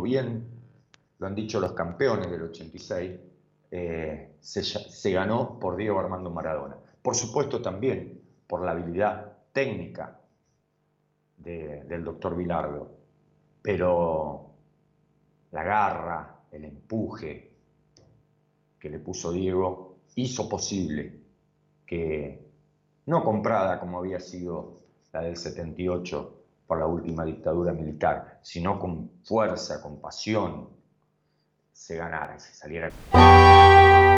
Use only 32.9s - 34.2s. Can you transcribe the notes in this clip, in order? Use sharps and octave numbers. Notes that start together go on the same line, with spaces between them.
F2 B3 G4 D#5 G5 A5 C#6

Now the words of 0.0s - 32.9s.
bien lo han dicho los campeones del 86, eh, se, ganó por Diego Armando Maradona. Por supuesto también por la habilidad técnica del doctor Vilardo, pero la garra, el empuje que le puso Diego hizo posible que, no comprada como había sido la del 78 por la última dictadura militar, sino con fuerza, con pasión, se ganara, se saliera